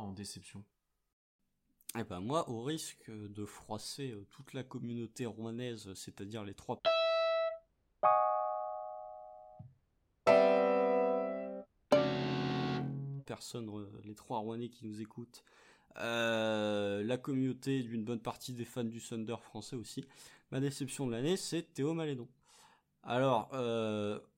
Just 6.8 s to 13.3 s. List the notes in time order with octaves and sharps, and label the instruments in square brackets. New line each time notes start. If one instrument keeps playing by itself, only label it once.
[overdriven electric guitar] E5
[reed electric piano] D#5 F#5 G#5 C#6 D#6
[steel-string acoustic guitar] G3 C4 [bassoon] B3 [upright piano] E5
[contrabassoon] F1 [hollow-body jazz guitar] C#3 C#4 [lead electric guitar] F#4 A4 [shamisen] D5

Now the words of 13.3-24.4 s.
personnes, euh, les trois rouennais qui nous écoutent, la communauté d'une bonne partie des fans du Thunder français aussi, ma déception de l'année, c'est Théo Malédon. Alors, euh,